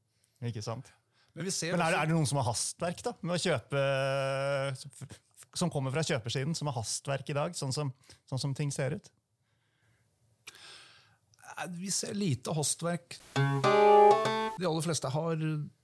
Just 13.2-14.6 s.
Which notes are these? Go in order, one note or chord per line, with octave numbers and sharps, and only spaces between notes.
C#3
G#3 D4 G4 G#4
A3
A3